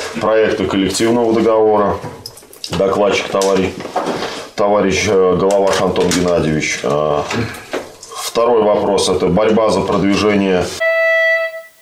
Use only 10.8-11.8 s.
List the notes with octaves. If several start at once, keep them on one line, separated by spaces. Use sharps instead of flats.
E5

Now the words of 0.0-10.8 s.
проекта коллективного договора. Докладчик товарищ, товарищ э, Головаш Антон Геннадьевич. Второй вопрос– это борьба за продвижение